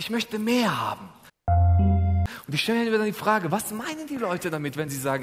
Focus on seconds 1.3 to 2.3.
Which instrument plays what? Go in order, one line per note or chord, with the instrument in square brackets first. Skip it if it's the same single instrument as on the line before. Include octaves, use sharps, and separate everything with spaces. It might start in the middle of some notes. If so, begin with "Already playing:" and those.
[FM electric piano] F2 F5
G3